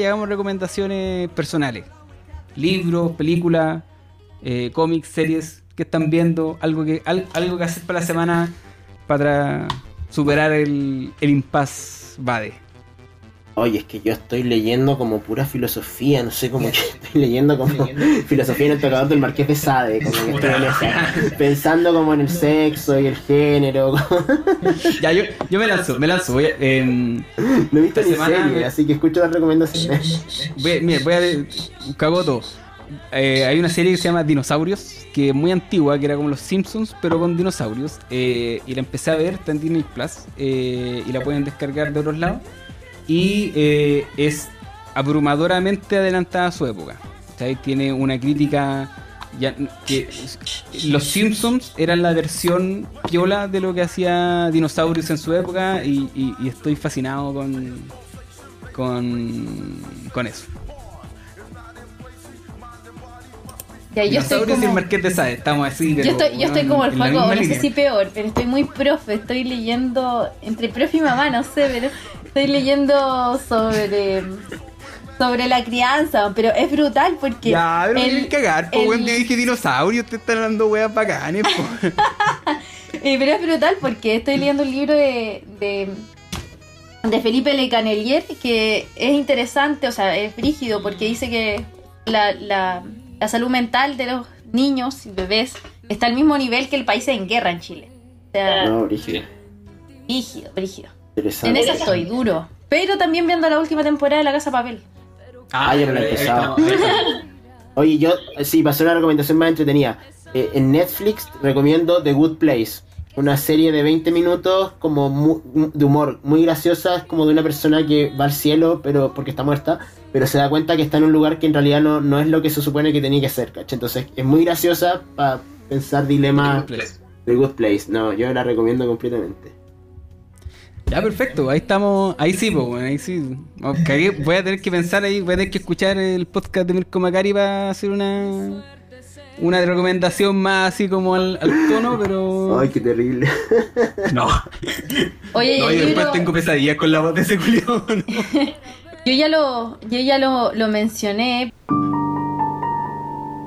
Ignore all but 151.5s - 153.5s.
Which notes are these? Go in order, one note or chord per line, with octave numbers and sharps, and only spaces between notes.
G2 D3 A3 D6
A#5
A#5
A5
A#5
A#5